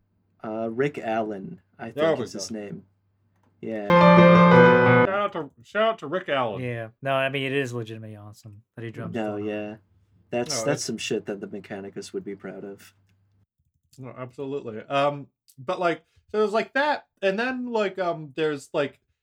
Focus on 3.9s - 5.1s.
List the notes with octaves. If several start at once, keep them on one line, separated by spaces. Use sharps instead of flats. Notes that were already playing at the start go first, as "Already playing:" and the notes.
Already playing: F3 C5
D5
F3 C5
C5
B2 B4
B2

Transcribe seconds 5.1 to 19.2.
Shout out to shout out to Rick Allen. yeah. No, I mean it is legitimately awesome that he drums. No, with one arm. yeah. That's No, that's it's- some shit that the Mechanicus would be proud of. No, absolutely. Um, but like, so there's like that, and then like, um, there's like